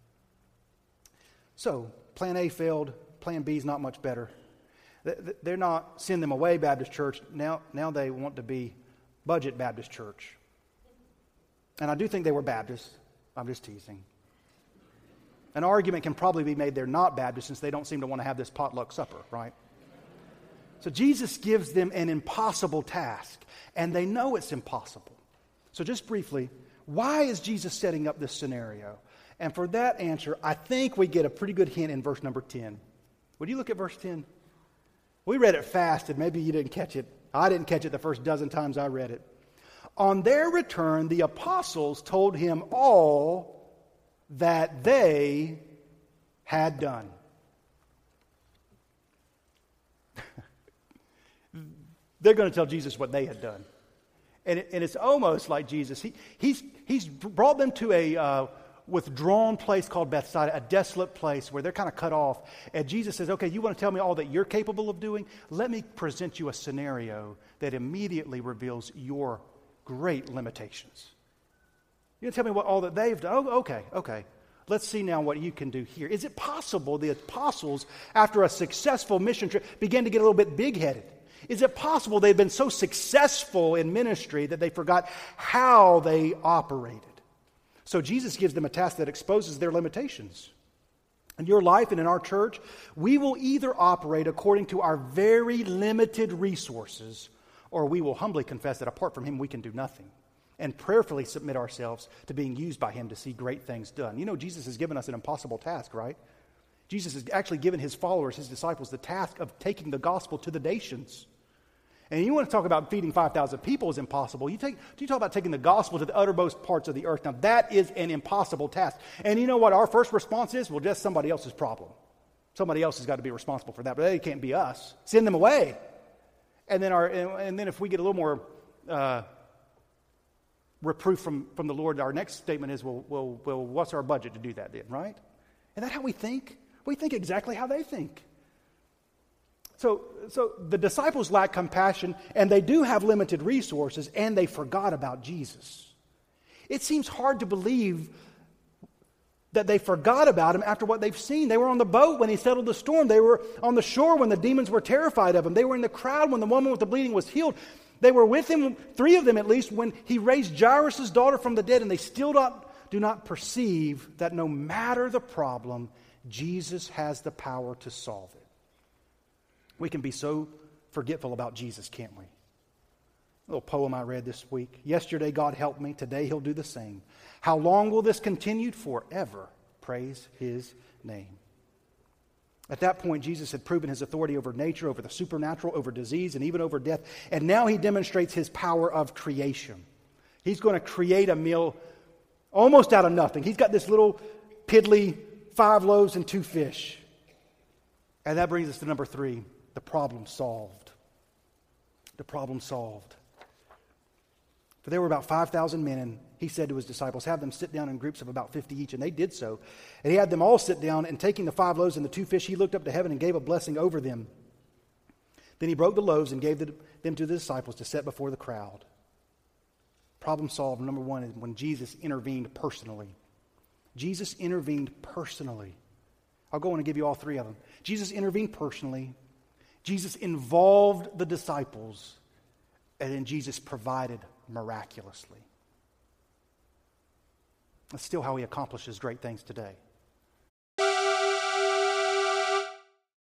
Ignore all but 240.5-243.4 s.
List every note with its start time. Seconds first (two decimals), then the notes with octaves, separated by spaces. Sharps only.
240.78 G4 E5 F#5 D6 F6